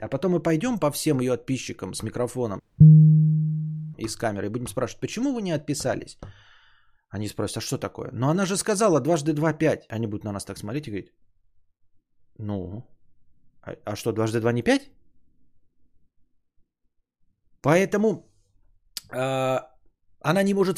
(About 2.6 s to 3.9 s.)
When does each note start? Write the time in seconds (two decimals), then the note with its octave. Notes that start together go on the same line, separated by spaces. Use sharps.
2.80 D#3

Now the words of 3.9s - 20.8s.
и с камерой и будем спрашивать, почему вы не отписались? Они спросят, а что такое? Но она же сказала дважды два пять. Они будут на нас так смотреть и говорить, ну, а, а что, дважды два не пять? Поэтому э, она не может